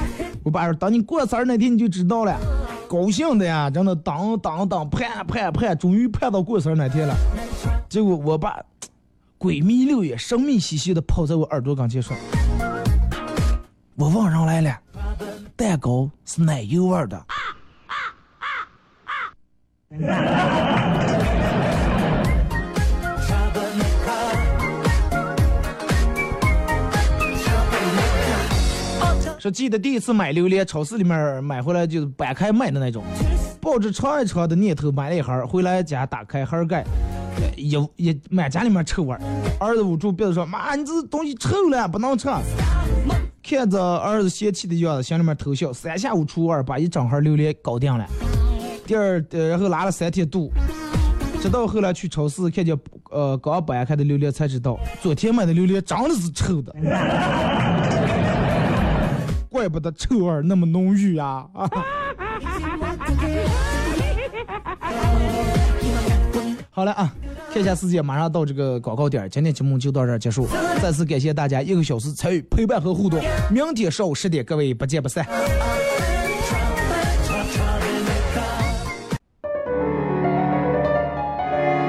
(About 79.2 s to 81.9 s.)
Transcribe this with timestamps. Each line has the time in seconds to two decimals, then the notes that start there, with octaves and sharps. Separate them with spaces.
79.44 D5
79.55 C#5
79.66 D2 C#3 F#3 B4
79.80 A4
79.95 G#4
80.09 F#4
80.24 F5
80.37 F#5
80.52 C#5
80.63 B4
80.74 D5
80.85 D5
80.95 F5
81.17 G#5
81.38 D3 F#3 C#4 F4 G#4 F#5
81.52 D5
81.67 F#5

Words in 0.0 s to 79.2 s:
我爸说，等你过生日那天你就知道了。高兴的呀，真的当当当，盼盼盼，终于盼到过生日那天了。结果我爸鬼迷六眼、神秘兮兮的跑在我耳朵跟前说：“我问人来了，蛋糕是奶油味的。”说记得第一次买榴莲，超市里面买回来就是掰开卖的那种，抱着尝一尝的念头买了一盒，回来家打开盒盖。一一满家里面臭味儿，儿子捂住鼻子说：“妈，你这东西臭了，不能吃。”看着儿子嫌弃的样子，心里面偷笑。三下五除二，把一整盒榴莲搞定了。第二，然后拉了三天肚，直到后来去超市看见呃刚掰开的榴莲，才知道昨天买的榴莲真的是臭的，怪不得臭味那么浓郁啊！好了啊，看一下时间，马上到这个广告点今天节目就到这儿结束。再次感谢大家一个小时参与陪伴和互动。明天上午十点，各位不见不散。